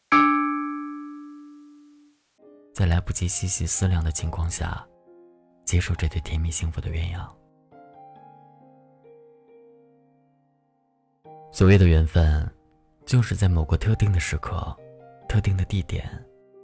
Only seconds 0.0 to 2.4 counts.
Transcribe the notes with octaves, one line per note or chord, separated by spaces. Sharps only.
D4 D6 E6 G#6 C#7 D7